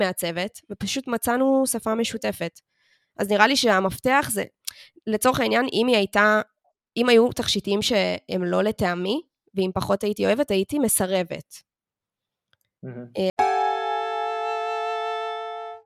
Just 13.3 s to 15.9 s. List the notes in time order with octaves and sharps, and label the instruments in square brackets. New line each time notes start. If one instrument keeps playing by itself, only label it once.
[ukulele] G4 F#5 [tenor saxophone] A4 [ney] F5 [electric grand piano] G#5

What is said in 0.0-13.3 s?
מעצבת, ופשוט מצאנו שפה משותפת. אז נראה לי שהמפתח זה, לצורך העניין, אם היא הייתה אם היו תכשיטים שהם לא לטעמי, ואם פחות הייתי אוהבת, הייתי מסרבת. Mm-hmm.